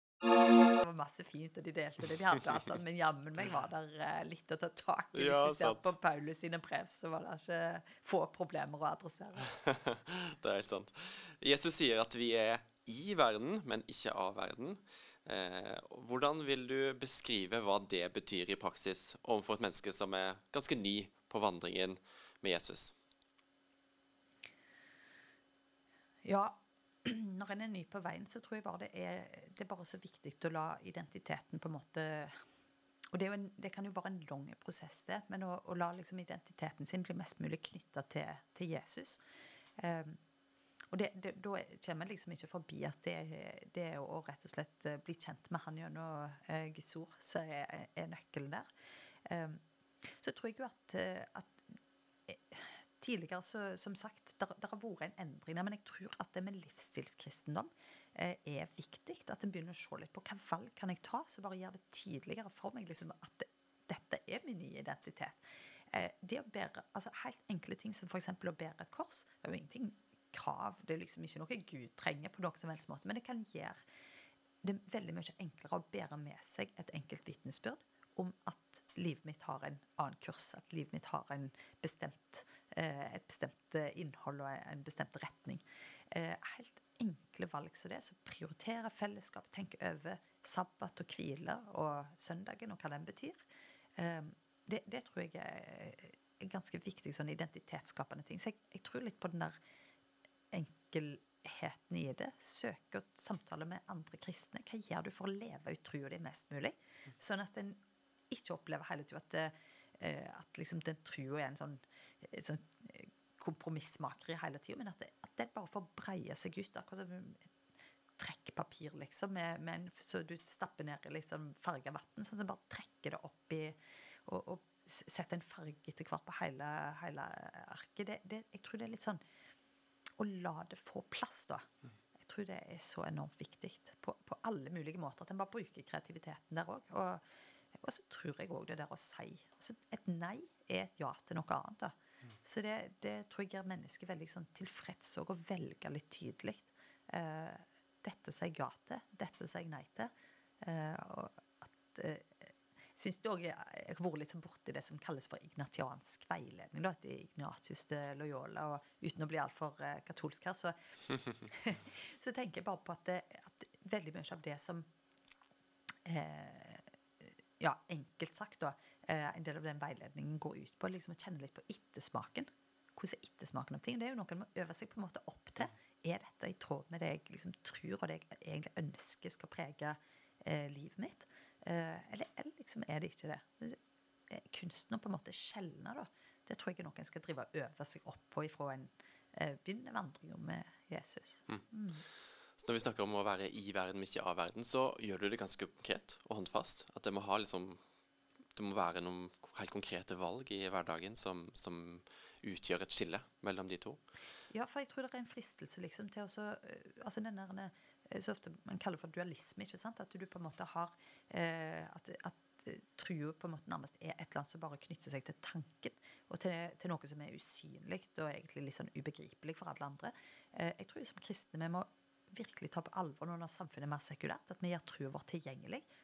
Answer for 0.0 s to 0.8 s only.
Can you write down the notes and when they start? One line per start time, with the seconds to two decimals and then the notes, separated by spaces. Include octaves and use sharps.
0.19 A#3 F4 C#5 A5 D#6 F6